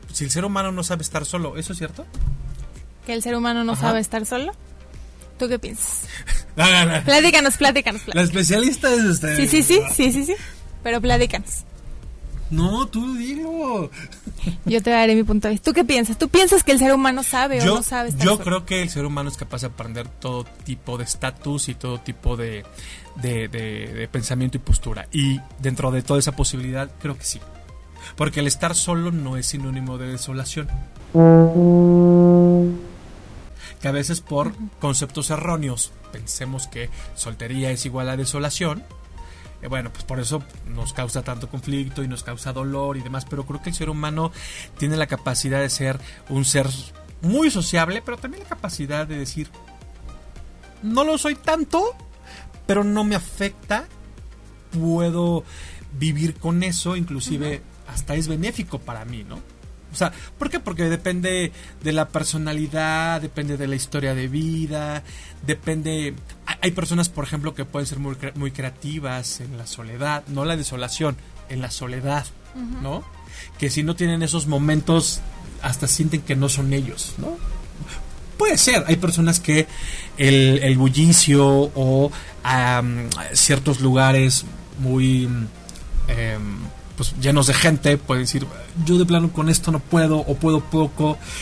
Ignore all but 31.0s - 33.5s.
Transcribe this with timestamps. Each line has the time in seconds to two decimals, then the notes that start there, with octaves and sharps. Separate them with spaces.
31.14 E3
31.56 F3